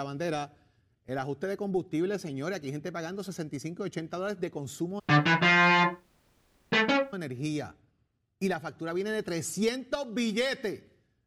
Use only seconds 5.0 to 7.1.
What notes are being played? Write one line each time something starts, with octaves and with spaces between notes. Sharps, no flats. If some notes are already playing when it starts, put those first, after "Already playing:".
D3
E3
F3
A3
C#4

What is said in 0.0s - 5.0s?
bandera. El ajuste de combustible, señores, aquí hay gente pagando 65 y 80 dólares de consumo